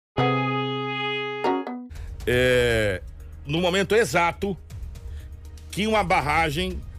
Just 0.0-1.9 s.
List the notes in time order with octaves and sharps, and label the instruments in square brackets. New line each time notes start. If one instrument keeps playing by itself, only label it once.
[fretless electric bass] C3 [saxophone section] G#4 [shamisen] A4 B4 F#5
[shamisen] C#4 F#4 A#4
B3